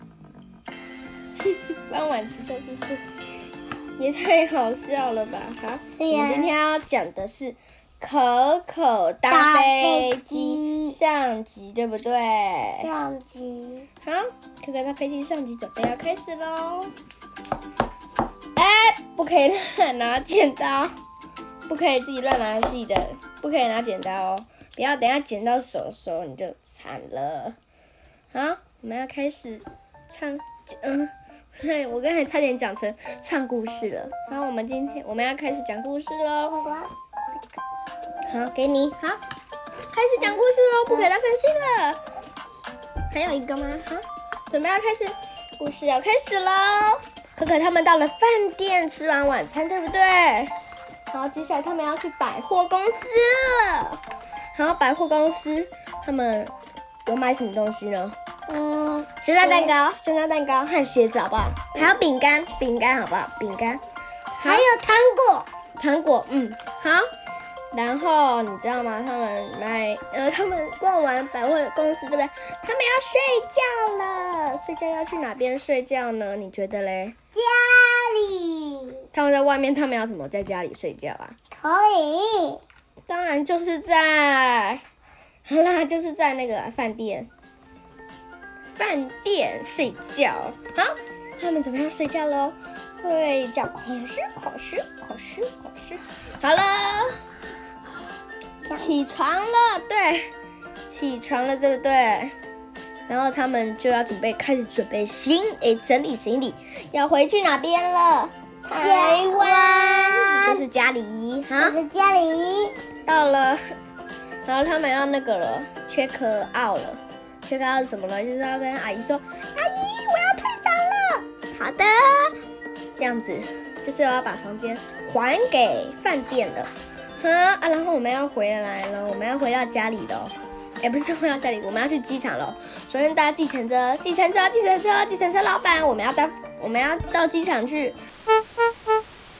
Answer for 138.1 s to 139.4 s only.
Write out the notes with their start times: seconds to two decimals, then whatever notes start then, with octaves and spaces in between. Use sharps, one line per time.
138.28 A4
138.58 A#4
138.88 A4